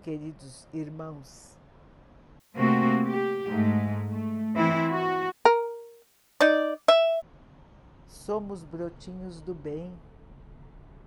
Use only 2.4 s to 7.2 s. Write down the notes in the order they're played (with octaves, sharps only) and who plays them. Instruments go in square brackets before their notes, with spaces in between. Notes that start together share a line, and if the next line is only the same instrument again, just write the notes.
[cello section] C3 A3 A#3 C4 F#4
G4
G#2 G#3 A3
A3
E3 C4 E4
F#4
[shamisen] A#4
[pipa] D#4 D5
E5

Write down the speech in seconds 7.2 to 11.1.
somos brotinhos do bem,